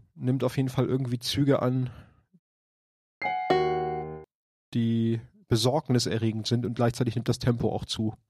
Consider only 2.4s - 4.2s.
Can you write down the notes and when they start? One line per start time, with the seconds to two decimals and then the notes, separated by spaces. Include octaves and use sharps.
3.22 F#5 G#5 C7
3.50 D#2 F#4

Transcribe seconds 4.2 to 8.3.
die besorgniserregend sind und gleichzeitig nimmt das Tempo auch zu,